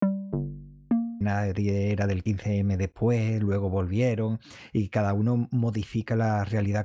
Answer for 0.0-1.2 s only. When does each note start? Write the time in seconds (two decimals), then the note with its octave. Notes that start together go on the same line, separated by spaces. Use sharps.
0.02 G3
0.33 G1
0.91 A#3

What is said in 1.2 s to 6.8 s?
nadie era del 15M después, luego volvieron y cada uno modifica la realidad